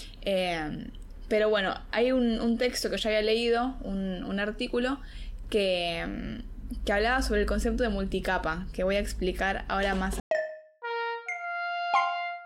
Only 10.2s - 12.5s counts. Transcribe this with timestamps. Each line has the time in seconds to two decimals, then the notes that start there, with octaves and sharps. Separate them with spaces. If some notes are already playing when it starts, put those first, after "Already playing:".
10.31 D#5 A6
10.83 A#4
11.28 F5 C7
11.94 G5 C6 C7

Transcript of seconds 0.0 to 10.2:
Eh, pero bueno, hay un, un, texto que yo había leído, un, un artículo, que, mm, que, hablaba sobre el concepto de multicapa, que voy a explicar ahora más